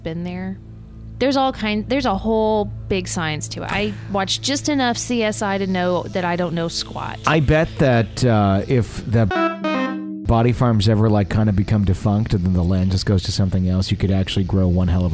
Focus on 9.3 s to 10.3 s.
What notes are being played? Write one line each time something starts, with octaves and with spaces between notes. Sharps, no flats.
F#4
G3 E4
G3 D#4
C4
D#4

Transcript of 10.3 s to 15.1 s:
body farms ever like kind of become defunct and then the land just goes to something else, you could actually grow one hell of